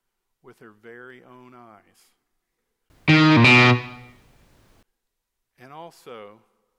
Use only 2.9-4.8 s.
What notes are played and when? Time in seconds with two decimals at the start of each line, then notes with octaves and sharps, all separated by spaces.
3.09 D#3
3.36 A#2
3.44 B2